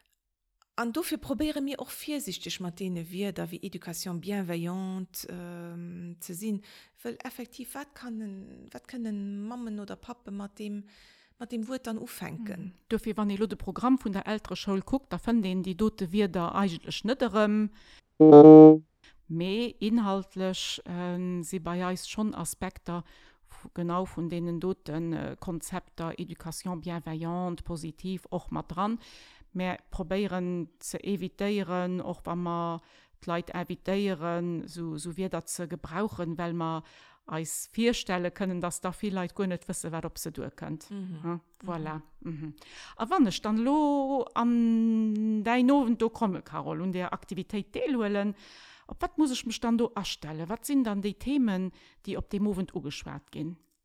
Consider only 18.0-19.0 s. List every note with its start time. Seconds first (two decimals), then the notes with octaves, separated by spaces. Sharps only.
18.20 D#3
18.32 D3
18.43 D#3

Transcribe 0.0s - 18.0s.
An dofir probere mir auch viersichtig Martine wir da wie Education bienveillant ähm, ze sinn, Well effektiv wat kann wat können Mammen oder Pappe mat dem, mat dem Wut dann ufennken. Mhm. Dufir wann lo de Programm vun der älterre Schoul guckt, da fan den die dote wir der eigentlich schnitterem,